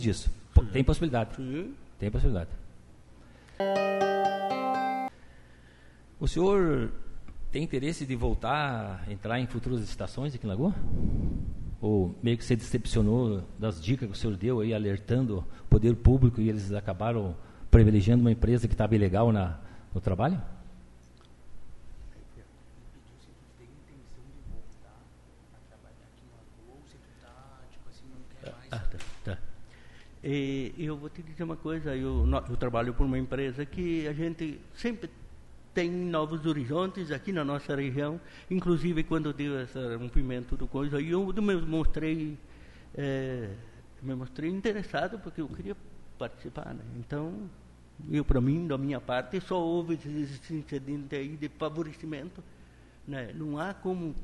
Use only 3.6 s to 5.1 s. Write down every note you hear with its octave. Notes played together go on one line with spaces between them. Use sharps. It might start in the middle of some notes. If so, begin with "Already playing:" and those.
Already playing: G3
D#5
G4
G4
C4
C5